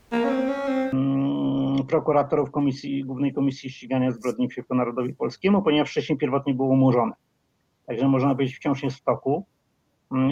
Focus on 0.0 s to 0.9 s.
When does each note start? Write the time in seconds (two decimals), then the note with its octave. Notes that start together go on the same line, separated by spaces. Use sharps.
0.12 A#3
0.24 C#4
0.30 C4
0.48 C#4
0.67 C4